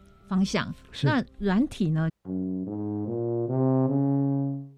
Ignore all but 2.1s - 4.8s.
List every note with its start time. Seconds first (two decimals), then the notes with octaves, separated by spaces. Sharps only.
2.26 F#2
2.67 G#2
3.07 A#2
3.48 C3
3.89 C#3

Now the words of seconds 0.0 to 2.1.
方向。那软体呢？